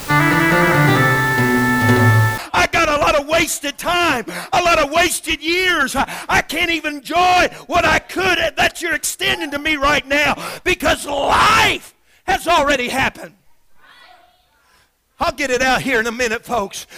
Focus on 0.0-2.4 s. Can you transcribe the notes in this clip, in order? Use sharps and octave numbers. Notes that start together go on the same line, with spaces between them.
D3 D4
E4
E3 D4
E4
F3 D4
E4
E3
D3 D4
B2 G4
C3 A4
B2
A2
B2
A2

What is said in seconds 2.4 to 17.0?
I got a lot of wasted time, a lot of wasted years. I, I can't even enjoy what I could that you're extending to me right now because life has already happened. I'll get it out here in a minute, folks.